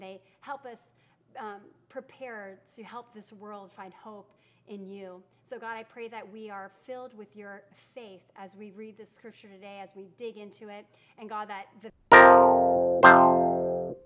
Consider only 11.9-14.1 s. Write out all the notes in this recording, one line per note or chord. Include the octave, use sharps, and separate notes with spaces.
F2 C3 F3 A#4
F2 C3 F3 C5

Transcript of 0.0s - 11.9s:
they help us um, prepare to help this world find hope in you. So, God, I pray that we are filled with your faith as we read this scripture today, as we dig into it. And, God, that the